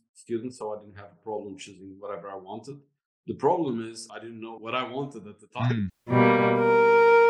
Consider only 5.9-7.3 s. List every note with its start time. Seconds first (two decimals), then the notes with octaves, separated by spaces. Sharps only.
6.10 B2 G3 A#3
6.59 A#4